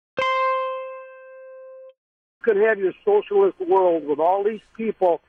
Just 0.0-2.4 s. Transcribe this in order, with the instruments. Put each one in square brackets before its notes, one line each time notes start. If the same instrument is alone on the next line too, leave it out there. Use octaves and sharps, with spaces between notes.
[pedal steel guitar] C5 C6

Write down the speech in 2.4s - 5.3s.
can have your socialist world with all these people